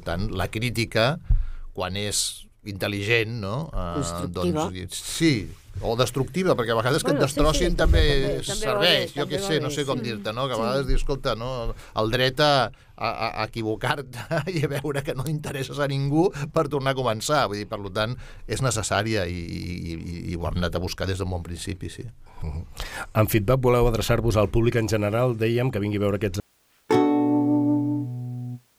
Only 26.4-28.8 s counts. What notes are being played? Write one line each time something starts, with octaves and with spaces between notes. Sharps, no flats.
B2 D4 F#4 A4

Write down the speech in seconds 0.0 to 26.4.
tant, la crítica quan és intel·ligent, no? Uh, doncs, sí, o destructiva, perquè a vegades bueno, que et destrossin sí, sí, també, també, també serveix, jo què sé, no sé com sí. dir-te, no? Que a vegades sí. dius, escolta, no? el dret a, a, a equivocar-te i a veure que no interesses a ningú per tornar a començar, vull dir, per tant, és necessària i, i, i, i ho hem anat a buscar des d'un bon principi, sí. Uh -huh. En feedback voleu adreçar-vos al públic en general, dèiem que vingui a veure aquests